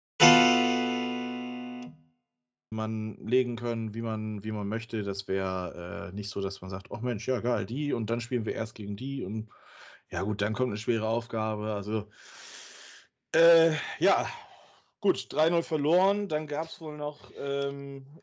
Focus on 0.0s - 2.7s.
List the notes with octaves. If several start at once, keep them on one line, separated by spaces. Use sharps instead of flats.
B2 F4 A4 B4